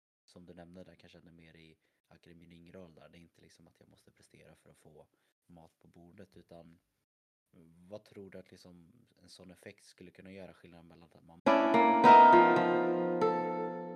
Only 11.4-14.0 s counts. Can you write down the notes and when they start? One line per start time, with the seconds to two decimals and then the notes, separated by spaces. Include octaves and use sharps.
11.46 C#4 D4 E4 D5
11.74 A#3
12.04 B3 D#4 A#4 E5
12.32 F3
12.56 F3
13.21 A4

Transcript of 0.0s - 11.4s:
som du nämnde där kanske ännu mer i akademin yngre åldrar. Det är inte liksom att jag måste prestera för att få mat på bordet utan vad tror du att liksom en sån effekt skulle kunna göra skillnad mellan att man